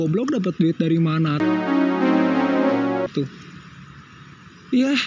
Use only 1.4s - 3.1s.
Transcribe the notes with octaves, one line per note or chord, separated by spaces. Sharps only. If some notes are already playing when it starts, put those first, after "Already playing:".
Already playing: A2 F#3 D#4
C#4
C4
C#4
A#2 F#3 C#4